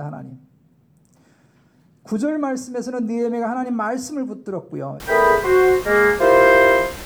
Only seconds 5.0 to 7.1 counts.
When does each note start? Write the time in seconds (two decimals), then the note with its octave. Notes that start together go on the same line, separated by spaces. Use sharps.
5.08 E2 A3 G#4 A#4 G5 B5
5.44 F#4 C5
5.86 G#3 A#3
6.21 E4 F4 G4 A#4 C5